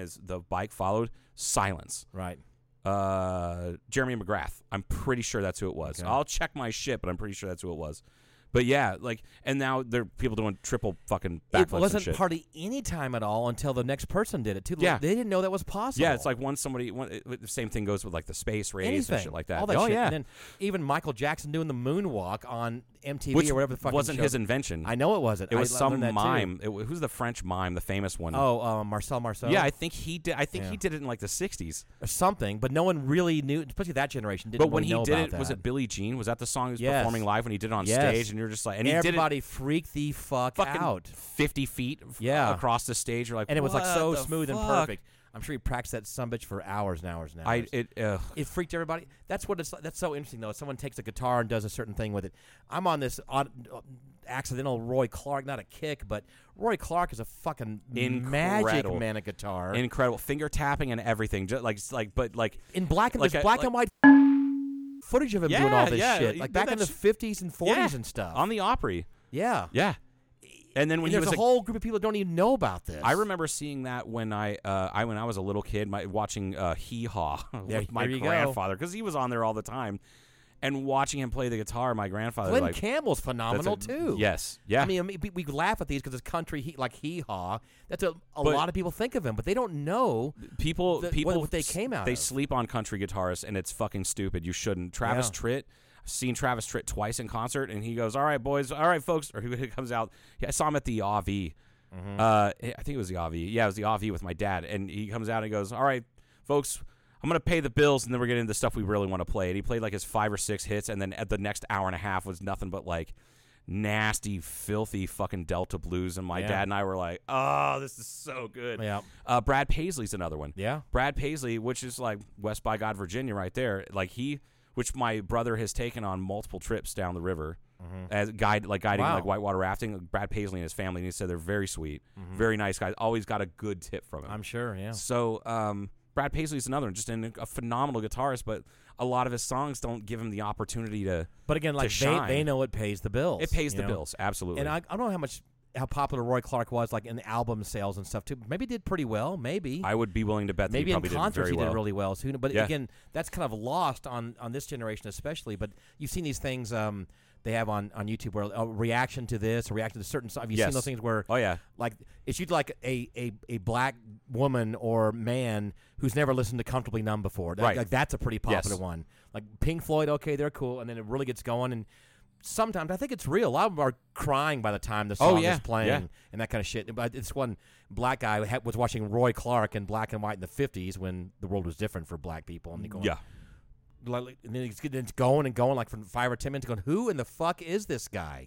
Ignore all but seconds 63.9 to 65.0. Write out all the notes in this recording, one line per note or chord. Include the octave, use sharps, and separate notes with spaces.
C#4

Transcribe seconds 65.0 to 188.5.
footage of him Yeah, doing all this yeah, shit, he like did back that in the sh- 50s and 40s yeah, and stuff. on the Opry. yeah, Yeah, and then when And he there's was a whole group of people that don't even know about this. I remember seeing that when I uh, I when I was a little kid, my watching uh, Hee Haw with my you go. grandfather because he was on there all the time, and watching him play the guitar. My grandfather Glenn like Campbell's phenomenal a- too. Yes, yeah. I mean, I mean, we- laugh at these because it's country, he, like hee haw. That's a, a But- lot of people think of him, but they don't know. people the- people what- what they came out they of. sleep on country guitarists and it's fucking stupid you shouldn't travis Yeah. tritt seen travis tritt twice in concert and he goes all right boys all right folks or he comes out i saw him at the av Mm-hmm. uh, i think it was the av yeah it was the av with my dad and he comes out and goes all right folks I'm gonna pay the bills, and then we're getting into the stuff we really want to play. And he played like his five or six hits, and then at the next hour and a half was nothing but like nasty, filthy fucking Delta blues. And my Yeah. dad and I were like, "Oh, this is so good." Yeah. Uh, Brad Paisley's another one. Yeah. Brad Paisley, which is like West by God, Virginia, right there. Like he, which my brother has taken on multiple trips down the river as guide, like guiding Mm-hmm. Wow. like whitewater rafting. Brad Paisley and his family, and he said they're very sweet, very nice guys. Always got a good tip from him. I'm sure, yeah. So, um, Brad Paisley's another one, just an, a phenomenal guitarist, but a lot of his songs don't give him the opportunity to. But again, like they, shine. they know it pays the bills. It pays you the know? bills, absolutely. And I, I don't know how much how popular Roy Clark was, like in album sales and stuff too. Maybe did pretty well. Maybe. I would be willing to bet that Maybe in concerts he well. did really well. So, but Yeah. again, that's kind of lost on on this generation, especially. But you've seen these things um, they have on, on YouTube where a reaction to this, a reaction to certain. Have you Yes. seen those things where? Oh, yeah. Like it's usually like a, a, a black woman or man who's never listened to "Comfortably Numb" before. That- Right. Like that's a pretty popular Yes. one. Like Pink Floyd, okay, they're cool, and then it really gets going and. Sometimes I think it's real. A lot of them are crying by the time the Oh, song yeah, is playing yeah. and that kind of shit. But this one black guy was watching Roy Clark in black and white in the '50s when the world was different for black people, and they going, Yeah. like, and then it's, it's going and going like for five or ten minutes, going, who in the fuck is this guy?